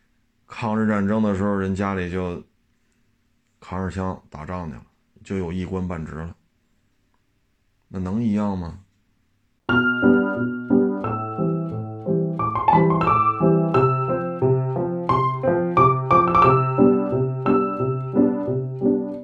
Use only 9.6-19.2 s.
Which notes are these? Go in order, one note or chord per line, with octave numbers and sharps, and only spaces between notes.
B2 F6
G3 B3 D4
B2
G3 B3 D4
A2 E6
E3 G3 C4
A2
E3 G3 C4
A2 D6
C6
A5
E3 G3 C4 B5
C6
E6
A2 D6
E3 G3 C4
C3 E6
F3 C4
C3
F3 C4
C3 C6
F3 C4
C3 D6
F3 C4 D6
E6
D6
C3 E6
G3 B3 D4
C3
G3 B3 D4 E6
C3
G3 B3 D4
C3
G3 B3 D4